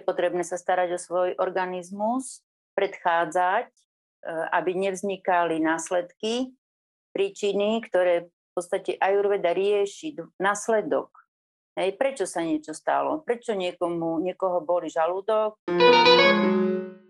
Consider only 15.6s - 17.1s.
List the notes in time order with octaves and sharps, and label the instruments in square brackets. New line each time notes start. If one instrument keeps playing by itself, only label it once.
[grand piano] F3
[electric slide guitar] B4
[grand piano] B3
[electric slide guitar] A#4
[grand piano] F3 [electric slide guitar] B4
[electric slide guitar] C#5
[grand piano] G#3
F#3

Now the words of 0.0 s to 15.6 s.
potrebné sa starať o svoj organizmus, predchádzať, e, aby nevznikali následky, príčiny, ktoré v podstate ajurveda rieši následok. Hej, prečo sa niečo stalo? Prečo niekomu, niekoho boli žalúdok?